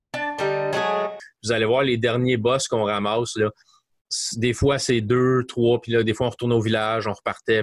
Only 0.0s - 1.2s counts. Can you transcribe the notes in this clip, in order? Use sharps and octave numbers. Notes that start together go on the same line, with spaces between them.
D4 A5
D3 G3 D#4
F#3 G#3 A3 G#4